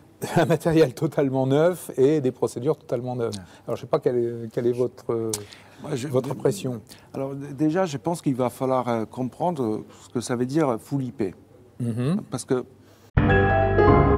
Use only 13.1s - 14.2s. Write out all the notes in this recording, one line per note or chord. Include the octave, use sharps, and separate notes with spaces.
G1 G2 D3 A3 B3 D4
G4 B4 G5 G#6 E7
E5
F4 G#4
F#1 C#2 A2 F3 C6